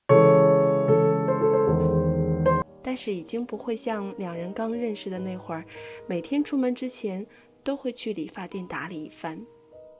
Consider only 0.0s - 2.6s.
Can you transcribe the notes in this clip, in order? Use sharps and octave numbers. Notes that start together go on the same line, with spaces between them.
C#3 E3 G#3 A4 C#5
C#3 E3 G#3 A4
C5
A4
C5
E2 D#3 G#3
C5